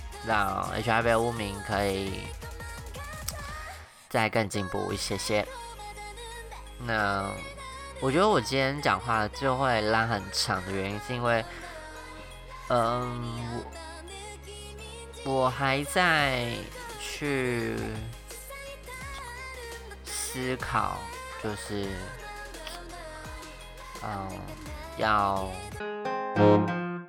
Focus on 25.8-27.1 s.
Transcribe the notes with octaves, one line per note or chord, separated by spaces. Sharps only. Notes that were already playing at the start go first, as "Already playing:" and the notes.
Already playing: G#3
C4
G#2 F3
F3